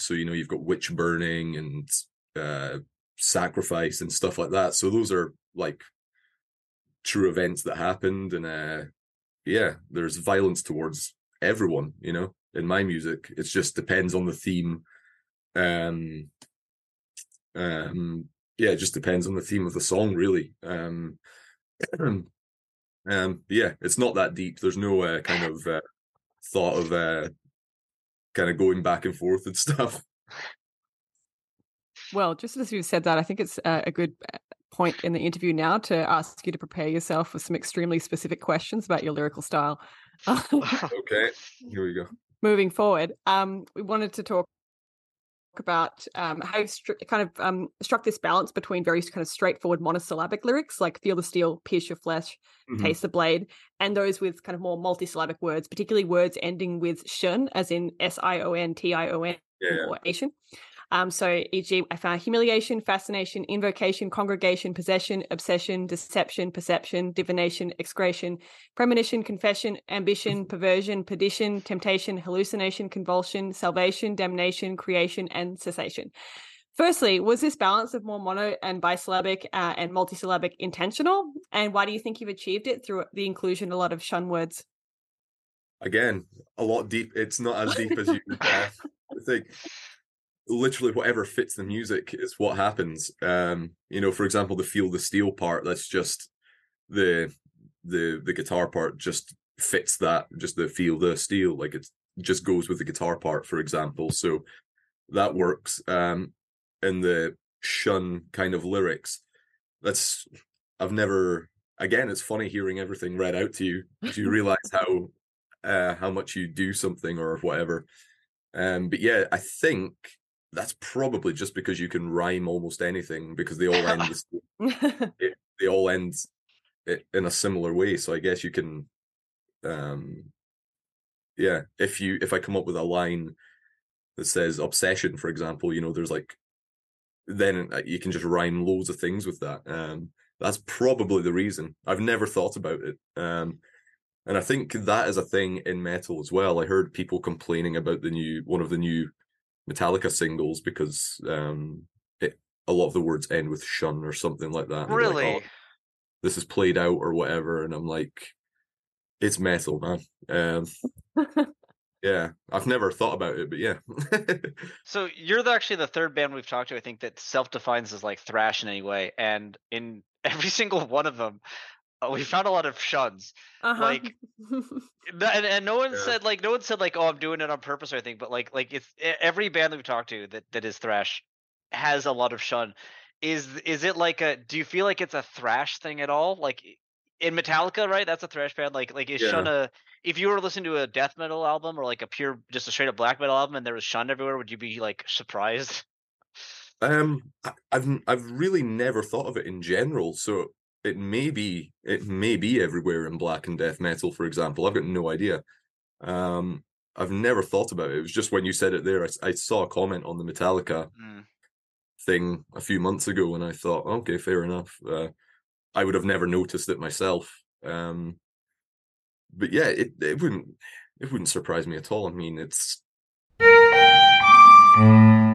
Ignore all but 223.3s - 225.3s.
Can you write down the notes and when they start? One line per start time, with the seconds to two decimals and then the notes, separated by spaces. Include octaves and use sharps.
223.41 A#4
223.75 G5
224.23 D6
224.78 A2